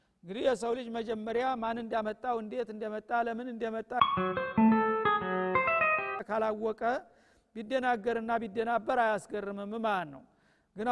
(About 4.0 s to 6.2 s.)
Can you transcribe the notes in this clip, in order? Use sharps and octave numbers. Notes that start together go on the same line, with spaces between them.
C#6
F#3
C5
A3
A4
G#4
F#3
C5
E5
D#5
G4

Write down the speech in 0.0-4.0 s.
እንግዲህ የሰው ልጅ መጀመሪያ ማን እንዳመጣው እንዴት እንደመጣ ለምን እንደመጣ